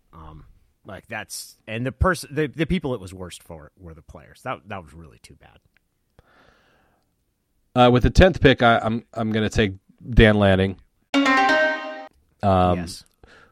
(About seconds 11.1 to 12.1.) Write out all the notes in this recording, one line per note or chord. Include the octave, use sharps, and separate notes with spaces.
C#4
C4
G4
D#4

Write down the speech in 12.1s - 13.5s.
um, yes.